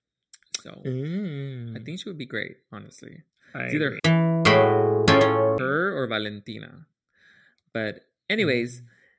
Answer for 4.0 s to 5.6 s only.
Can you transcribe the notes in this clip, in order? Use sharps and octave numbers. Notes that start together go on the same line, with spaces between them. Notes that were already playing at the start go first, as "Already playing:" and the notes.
E3
A2 G#3 F#4 B4 G5 B5
A2 C#4 F4 A4 G5 G#5
C#4